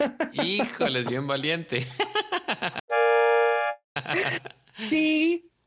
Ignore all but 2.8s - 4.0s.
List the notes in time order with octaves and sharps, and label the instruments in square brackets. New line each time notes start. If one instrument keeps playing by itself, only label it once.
[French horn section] A#4 [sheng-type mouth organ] D5 F5 G#5